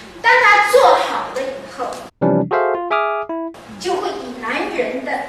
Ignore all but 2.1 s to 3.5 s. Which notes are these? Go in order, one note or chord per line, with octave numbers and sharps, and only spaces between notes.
C3 E3 F3 G3 C#4 D4
F#4 G#4 A4 C5 E5 F5
F4
G#4 E5 G#5 D6 D#6 F6
E4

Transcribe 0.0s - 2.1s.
当他做好了以后，